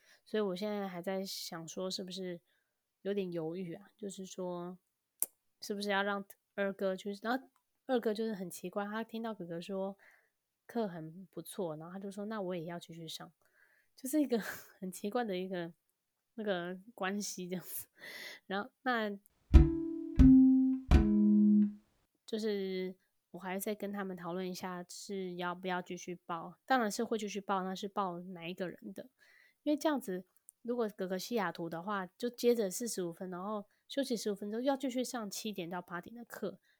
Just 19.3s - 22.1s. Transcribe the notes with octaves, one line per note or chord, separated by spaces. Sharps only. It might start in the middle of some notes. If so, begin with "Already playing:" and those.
D4 E4
C4
G#3 E4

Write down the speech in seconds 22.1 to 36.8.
就是我还在跟他们讨论一下，是要不要继续报？当然是会继续报，那是报哪一个人的？因为这样子，如果哥哥西雅图的话，就接着四十五分，然后。休息十五分钟，要继续上七点到八点的课，